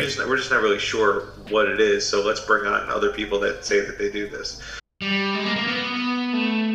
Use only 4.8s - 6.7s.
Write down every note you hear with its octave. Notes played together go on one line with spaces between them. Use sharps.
G3
G#3
A#3
A#3
B3
A3